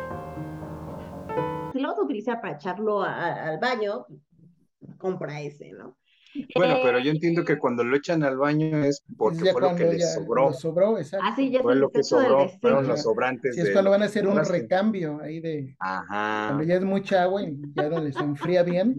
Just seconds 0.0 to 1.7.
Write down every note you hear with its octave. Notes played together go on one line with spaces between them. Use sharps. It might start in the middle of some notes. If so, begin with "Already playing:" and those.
Already playing: E1 C5
D#2
D#3
E1
F#1
F#1
A4
D#3 B4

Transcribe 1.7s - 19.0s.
Si lo vas a utilizar para echarlo al baño, compra ese, ¿no? Bueno, pero yo entiendo que cuando lo echan al baño es porque fue lo que les sobró. sobró, exacto. Ah, sí, ya fue lo que sobró, fueron los sobrantes. Sí, es cuando van a hacer un recambio ahí de. Ajá. Cuando ya es mucha agua y ya no les enfría bien.